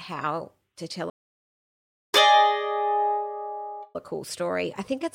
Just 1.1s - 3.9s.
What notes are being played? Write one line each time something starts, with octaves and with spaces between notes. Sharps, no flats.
G#4 D5 D#5